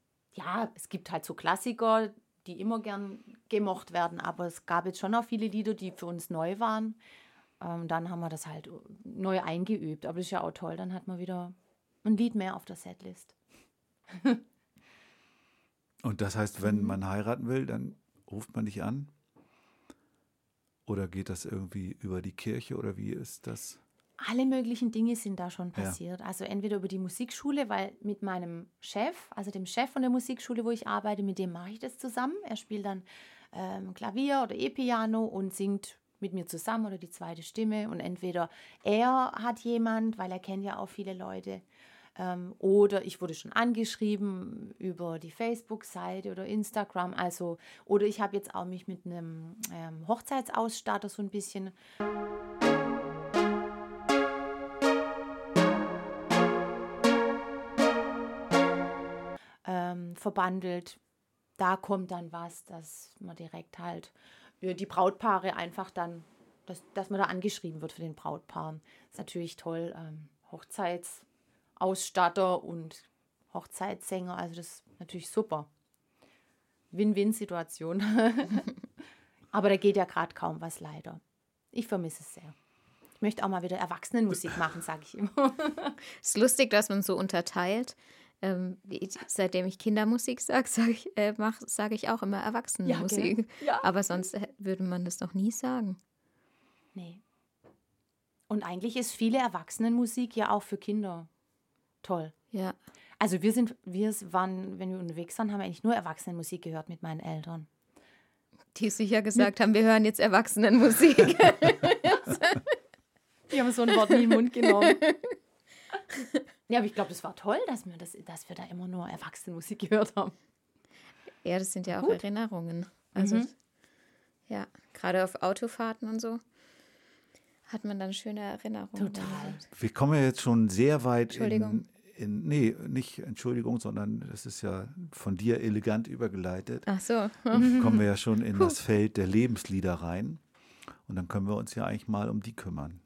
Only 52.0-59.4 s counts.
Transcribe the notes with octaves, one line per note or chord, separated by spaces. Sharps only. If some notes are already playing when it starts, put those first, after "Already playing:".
Already playing: G#3 F4 G#4
D#3 A#3 C#4 G#4 C#5
G#3 F4 G#4
C#4 G#4 C#5 F5
C#4 A#4 D#5
F3 G#3 D#4 C#5
F3 A#3 F4 G#4 C#5
A#3 C#4 A#4 C#5
A#3 C#4 A#4 D#5
F3 C#4 A#4 C#5 F5